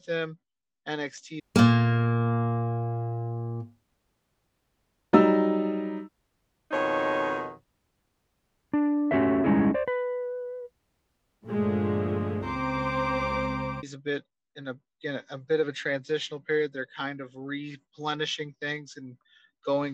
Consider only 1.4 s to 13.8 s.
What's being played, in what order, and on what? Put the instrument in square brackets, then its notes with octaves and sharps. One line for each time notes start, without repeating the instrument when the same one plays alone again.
[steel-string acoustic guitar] A#2 A#3
[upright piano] F#3 G3 D#4 D#5 E6
[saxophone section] F2 B2 D#3 D#4 C#5
[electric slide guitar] D4
A3 C#4 F#4 G4 B4 E5
G3 G#3 C#4 D#4 E4 G#4
C5 D5
B4
[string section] G2 A#2 D3 F3 G#3 A3
C#2 C4 C5 A#5 D6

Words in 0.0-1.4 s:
him. NXT